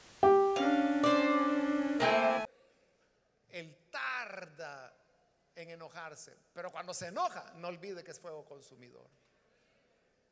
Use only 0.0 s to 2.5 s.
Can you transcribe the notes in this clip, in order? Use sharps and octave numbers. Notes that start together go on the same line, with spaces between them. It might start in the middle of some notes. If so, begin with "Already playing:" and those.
G4
C#4 D4 F5
C5 D5
A3 A#3 C4 E4 G#5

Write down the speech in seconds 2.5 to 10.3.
Él tarda en enojarse, pero cuando se enoja, no olvide que es fuego consumidor.